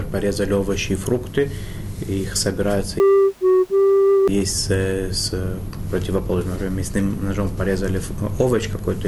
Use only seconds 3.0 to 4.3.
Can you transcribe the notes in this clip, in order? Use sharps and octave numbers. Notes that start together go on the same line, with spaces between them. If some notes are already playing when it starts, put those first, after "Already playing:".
Already playing: G4
F#4
G4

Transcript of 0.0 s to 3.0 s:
порезали овощи и фрукты, их собираются